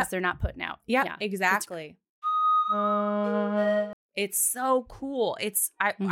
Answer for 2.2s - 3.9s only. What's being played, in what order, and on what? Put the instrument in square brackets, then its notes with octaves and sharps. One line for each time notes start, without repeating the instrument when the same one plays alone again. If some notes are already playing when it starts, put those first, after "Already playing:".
[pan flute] D#6
[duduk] G#3
[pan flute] A#4
D#5